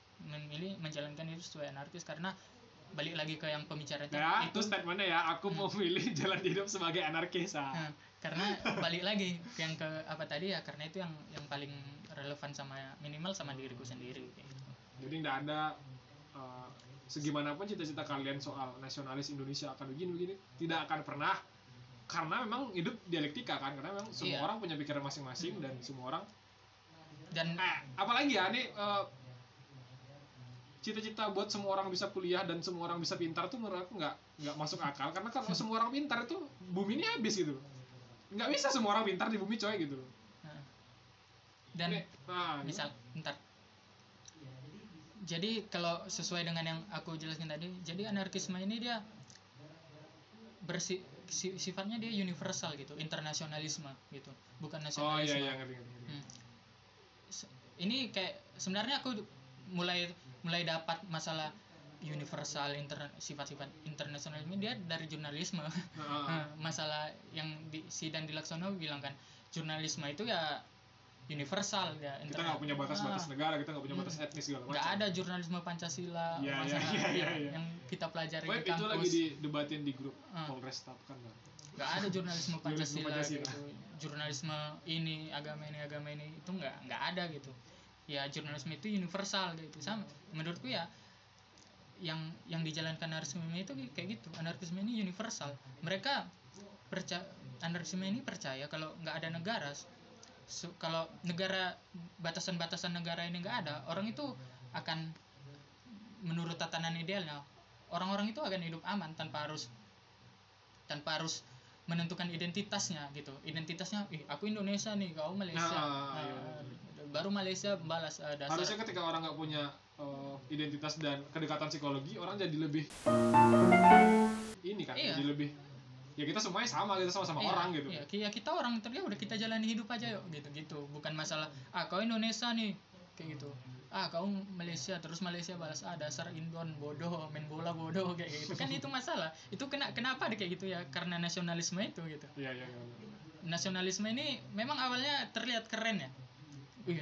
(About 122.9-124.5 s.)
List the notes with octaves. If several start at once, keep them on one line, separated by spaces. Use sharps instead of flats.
A#2 D#5
A#2 A5
D#5
F#3
F5
A5
A3 F#5